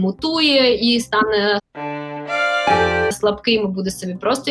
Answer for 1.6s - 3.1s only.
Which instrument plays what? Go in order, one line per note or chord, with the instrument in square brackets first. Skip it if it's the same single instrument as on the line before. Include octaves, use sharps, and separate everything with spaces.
[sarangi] D3
[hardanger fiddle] C5 D5 [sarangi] F5
[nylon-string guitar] F2 A4 [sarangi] G4 [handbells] G#5